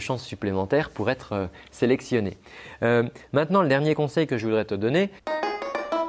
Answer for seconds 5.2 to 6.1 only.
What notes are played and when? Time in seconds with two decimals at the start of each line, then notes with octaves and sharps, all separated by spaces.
5.27 D#4
5.43 G#4
5.62 C#5
5.75 D5
5.92 E4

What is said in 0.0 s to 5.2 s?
chances supplémentaires pour être euh, sélectionnés. maintenant, le dernier conseil que je voudrais te donner,